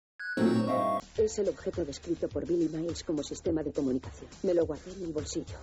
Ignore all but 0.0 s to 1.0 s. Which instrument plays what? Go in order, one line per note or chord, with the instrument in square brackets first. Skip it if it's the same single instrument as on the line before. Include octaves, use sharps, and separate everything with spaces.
[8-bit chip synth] F#6 G#6
[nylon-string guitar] A#2 F#3 A3 [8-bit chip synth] C4 D#4 C5
[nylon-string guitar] C#5
[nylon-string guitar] G2 C4 D#4 [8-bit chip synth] E5 F5 C#6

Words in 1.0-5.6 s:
es el objeto descrito por Billy Miles como sistema de comunicación. Me lo guardé en el bolsillo.